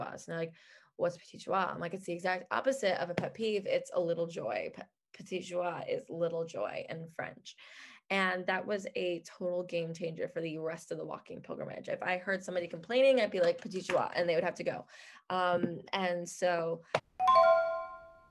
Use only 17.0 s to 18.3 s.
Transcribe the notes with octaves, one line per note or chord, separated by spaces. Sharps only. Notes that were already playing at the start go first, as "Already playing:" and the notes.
F#5
C6
E5
F6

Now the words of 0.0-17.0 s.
And they're like, what's petit joie? I'm like, it's the exact opposite of a pet peeve. It's a little joy. Petit joie is little joy in French. And that was a total game changer for the rest of the walking pilgrimage. If I heard somebody complaining, I'd be like, petit joie, and they would have to go. Um, and so